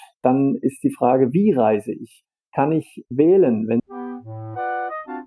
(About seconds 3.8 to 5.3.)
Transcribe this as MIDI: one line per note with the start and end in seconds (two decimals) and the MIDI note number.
3.90 4.16 59
3.90 4.16 67
4.22 4.56 45
4.56 4.89 65
4.56 4.89 71
4.56 4.89 74
4.56 4.89 78
4.89 5.02 75
5.07 5.18 60
5.07 5.18 62
5.07 5.18 65
5.07 5.18 66
5.07 5.18 77
5.07 5.18 81